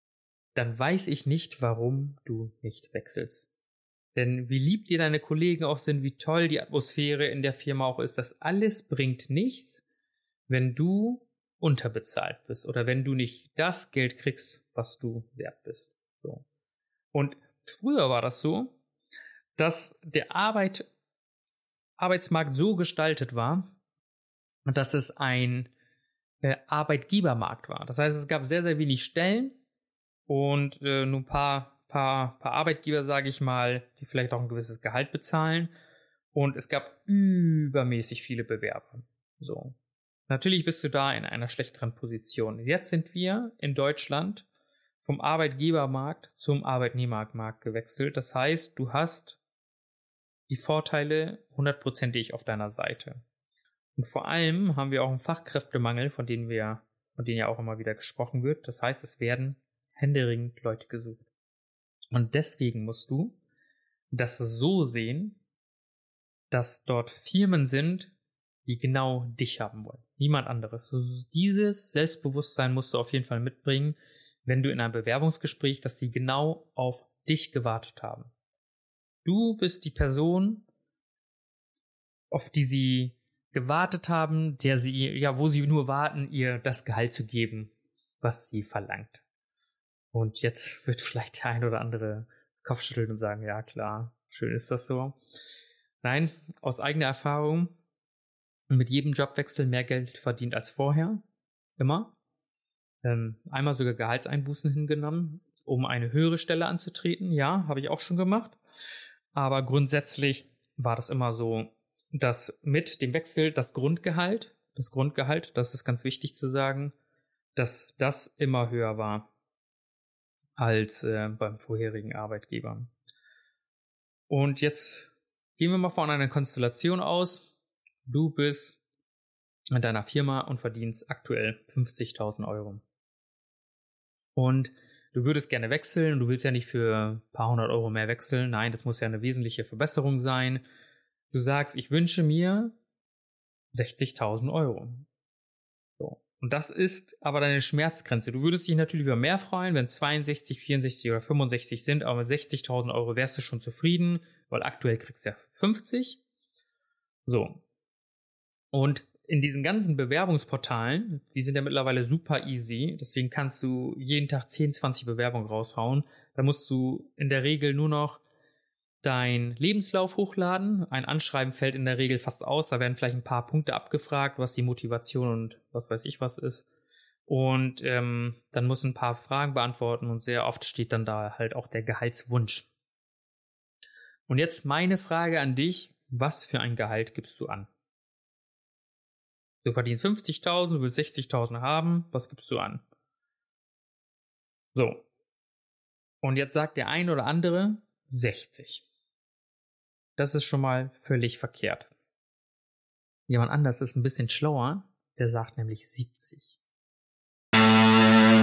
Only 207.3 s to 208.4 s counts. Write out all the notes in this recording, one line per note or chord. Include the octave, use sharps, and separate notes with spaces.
A2